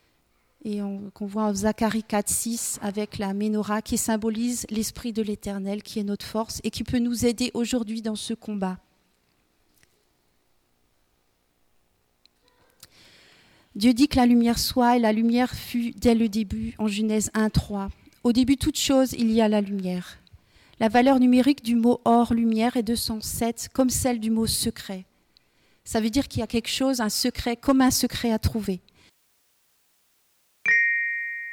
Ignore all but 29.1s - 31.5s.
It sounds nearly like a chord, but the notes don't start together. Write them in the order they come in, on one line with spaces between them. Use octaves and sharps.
D7 A#6 C7